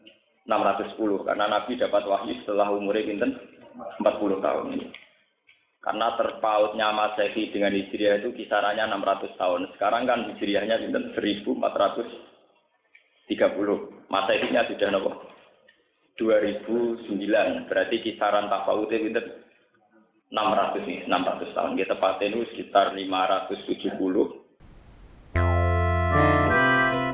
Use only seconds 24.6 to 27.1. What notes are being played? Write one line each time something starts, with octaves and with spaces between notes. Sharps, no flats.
F2 F4 E5
D3 D#4 D5
C3 G4 B4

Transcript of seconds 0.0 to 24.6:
610 karena Nabi dapat wahyu setelah umurnya pinten 40 tahun ini. Karena terpautnya Masehi dengan Hijriah itu kisarannya 600 tahun. Sekarang kan Hijriahnya pinten 1430. Masehinya sudah nopo 2009 berarti kisaran tafawutnya pinter 600 nih 600 tahun. Kita tepatnya itu sekitar 570